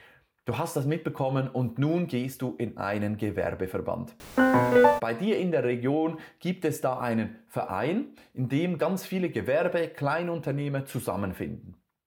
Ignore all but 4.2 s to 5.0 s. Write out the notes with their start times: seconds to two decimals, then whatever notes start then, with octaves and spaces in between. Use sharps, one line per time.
4.37 C4 F#6
4.54 B2
4.72 B3 B4
4.84 D5 A5